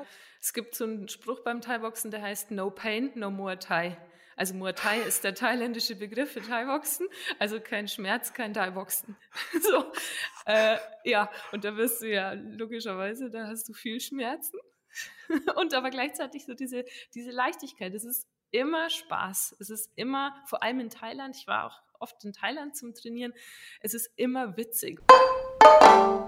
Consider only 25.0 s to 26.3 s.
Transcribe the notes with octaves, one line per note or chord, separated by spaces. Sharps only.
C5
A4 D#5
G3 A3 G4